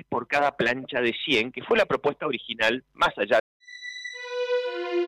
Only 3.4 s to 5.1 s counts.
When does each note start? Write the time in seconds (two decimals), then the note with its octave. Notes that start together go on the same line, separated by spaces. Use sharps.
3.59 B6
4.12 B4
4.63 F4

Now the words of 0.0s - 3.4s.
por cada plancha de 100, que fue la propuesta original, más allá